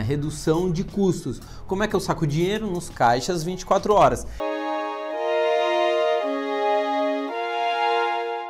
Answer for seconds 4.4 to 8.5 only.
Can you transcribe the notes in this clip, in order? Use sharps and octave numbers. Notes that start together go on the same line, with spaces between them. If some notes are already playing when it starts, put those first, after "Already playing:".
Already playing: D#4 G#4 C#5 G#5
F4 A#4 D#5
C#4 G#4 D#5
F4 A#4 F5 G#5